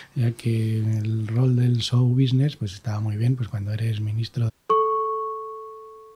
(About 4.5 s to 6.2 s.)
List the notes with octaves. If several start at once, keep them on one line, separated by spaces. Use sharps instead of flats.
A4 C#6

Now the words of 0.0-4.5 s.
ya que el rol del show business pues estaba muy bien pues cuando eres ministro